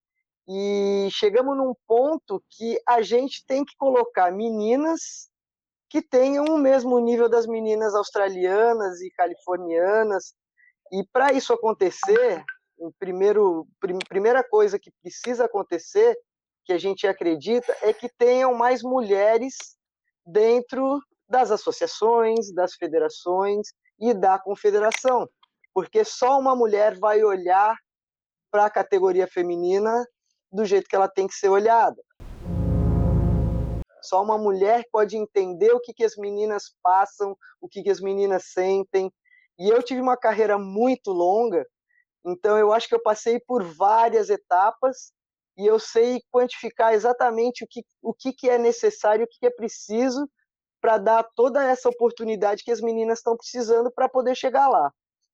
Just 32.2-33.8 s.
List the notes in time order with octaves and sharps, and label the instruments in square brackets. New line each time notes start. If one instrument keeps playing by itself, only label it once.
[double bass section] A#1 E2 A2 C#3 F3